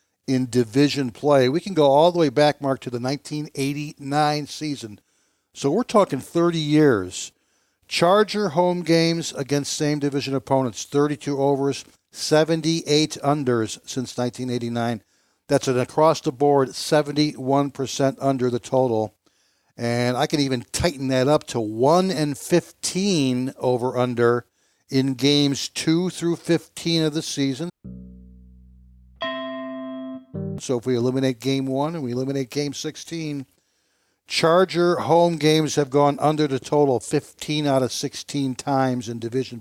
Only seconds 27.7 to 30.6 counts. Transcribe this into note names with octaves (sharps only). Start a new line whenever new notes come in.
B1
C4 E5 C6 A#6
G2 D#3 G3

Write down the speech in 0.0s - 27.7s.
in division play. We can go all the way back, Mark, to the 1989 season. So we're talking 30 years. Charger home games against same division opponents, 32 overs, 78 unders since 1989. That's an across the board 71% under the total. And I can even tighten that up to 1 and 15 over under in games 2 through 15 of the season.